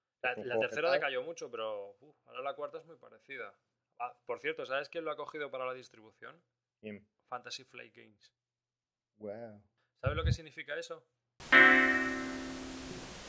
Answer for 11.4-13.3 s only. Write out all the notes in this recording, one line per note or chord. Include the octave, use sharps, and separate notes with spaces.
C4 D4 E4 F#4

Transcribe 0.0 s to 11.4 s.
La, tercera decayó mucho, pero ahora la cuarta es muy parecida. Ah, por cierto, ¿sabes quién lo ha cogido para la distribución? Fantasy Flight Games. Wow. ¿Sabes lo que significa eso?